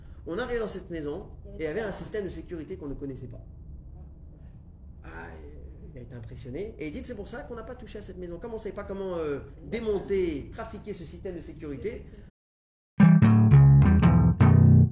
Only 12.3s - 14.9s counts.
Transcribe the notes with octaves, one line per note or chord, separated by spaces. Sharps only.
E3 G3
A2 F#3
C#2 C#3
E2 G3
B1 E2 G#2 F3
F#2 B2 D#3 A3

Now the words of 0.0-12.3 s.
On arrive dans cette maison et il y avait un système de sécurité qu'on ne connaissait pas. Ah, il a été impressionné et il dit c'est pour ça qu'on n'a pas touché à cette maison. Comme on ne savait pas comment euh, démonter, trafiquer ce système de sécurité,